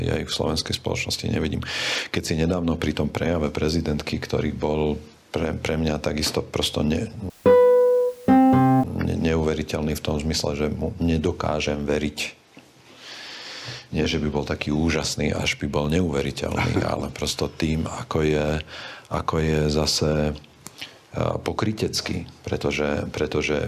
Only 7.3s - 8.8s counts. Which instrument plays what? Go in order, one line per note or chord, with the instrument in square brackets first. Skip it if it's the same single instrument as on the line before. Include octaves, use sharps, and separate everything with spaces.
[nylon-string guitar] B4
C4
C3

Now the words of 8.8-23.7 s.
ne, neuveriteľný v tom zmysle, že mu nedokážem veriť. Nie, že by bol taký úžasný, až by bol neuveriteľný, ale prosto tým, ako je, ako je zase pokrytecký, pretože, pretože